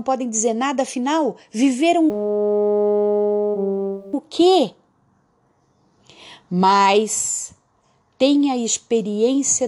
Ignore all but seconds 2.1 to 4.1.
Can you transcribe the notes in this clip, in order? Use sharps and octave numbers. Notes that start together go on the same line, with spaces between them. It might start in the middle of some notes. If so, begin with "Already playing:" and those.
Already playing: G#3
G3